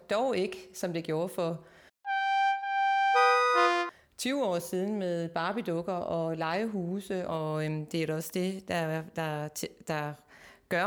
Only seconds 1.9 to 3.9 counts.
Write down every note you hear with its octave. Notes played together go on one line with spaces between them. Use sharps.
G5
G5
B4 D#6
F4